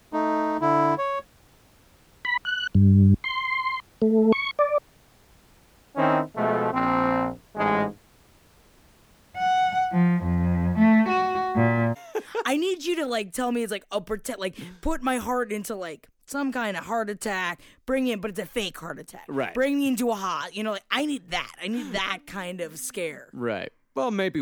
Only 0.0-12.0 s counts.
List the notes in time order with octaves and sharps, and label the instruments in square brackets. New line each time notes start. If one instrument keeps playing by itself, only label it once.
[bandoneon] A3 D#4
D3 E4
C#5
[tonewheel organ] B5
F#6
G2
C6
A3
C#6
D5
[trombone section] D#3 C4 C#4 D#4 E4
B2 F3 G#3 A3
A#1 C4
A1 G#2 G#3
[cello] F#5
F3
F2
A3
F#4
A#2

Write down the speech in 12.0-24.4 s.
I need you to like tell me it's like a pretend like put my heart into like some kind of heart attack, bring in but it's a fake heart attack. Right. Bring me into a hot, you know, like I need that. I need that kind of scare. Right. Well, maybe